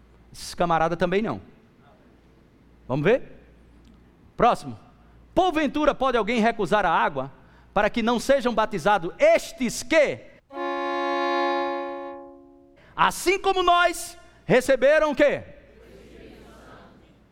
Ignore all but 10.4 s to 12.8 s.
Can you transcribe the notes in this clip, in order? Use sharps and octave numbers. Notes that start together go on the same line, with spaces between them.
C#4 F4